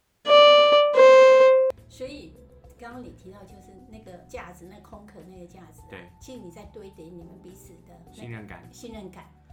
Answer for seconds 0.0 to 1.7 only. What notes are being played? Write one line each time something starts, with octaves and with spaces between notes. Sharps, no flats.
D5
C5